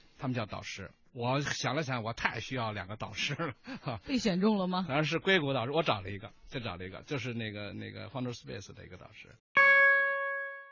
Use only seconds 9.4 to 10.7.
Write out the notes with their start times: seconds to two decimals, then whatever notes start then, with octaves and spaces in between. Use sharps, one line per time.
9.57 C#5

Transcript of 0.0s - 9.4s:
他们叫导师。我想了想，我太需要两个导师了。被选中了吗？当然是硅谷导师，我找了一个，再找了一个，就是那个那个 Founder Space 的一个导师。